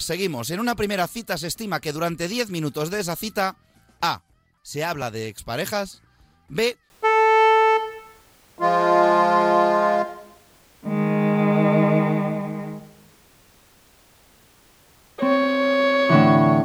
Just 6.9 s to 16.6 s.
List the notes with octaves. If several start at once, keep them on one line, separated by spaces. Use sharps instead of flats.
A4
F3 G#3 F4
D#3 G#3
C4 C#5
A2 D3 E3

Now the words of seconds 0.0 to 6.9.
Seguimos. En una primera cita se estima que durante 10 minutos de esa cita, A. Se habla de exparejas. B.